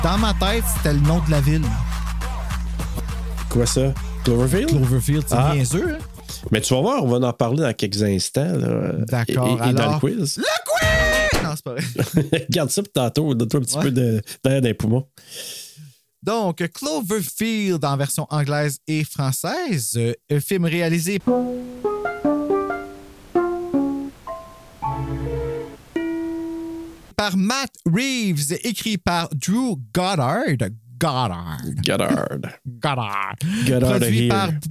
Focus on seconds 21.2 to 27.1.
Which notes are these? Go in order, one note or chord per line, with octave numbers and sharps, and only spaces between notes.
B3
G#4
F5
D4
G4
F5
F4
C#4
E5 F#5 C6
C2 C#3 E4 A4 G#5 A5 C#6
A#4
E4